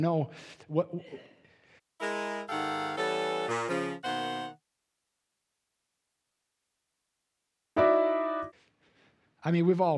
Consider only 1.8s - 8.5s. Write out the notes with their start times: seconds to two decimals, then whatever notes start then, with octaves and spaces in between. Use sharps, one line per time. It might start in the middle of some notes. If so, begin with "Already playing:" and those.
2.01 G#3 E4 A#4
2.49 G#2 D#3 G4 A4 F5 F#5
2.97 E3 G3 B3 C#4 A4
3.48 A#2
3.69 C#3 F3
4.04 B2 D#3 A#3 C5 F#5
7.76 D#4 E4 F#4 D5 E5 D6